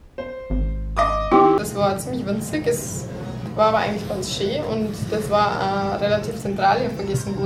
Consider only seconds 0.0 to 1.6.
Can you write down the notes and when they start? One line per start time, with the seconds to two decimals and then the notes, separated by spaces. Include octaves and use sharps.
0.18 C5
0.50 G#1
0.97 D#5 D6 D#6
1.32 D#3 C4 E4 G4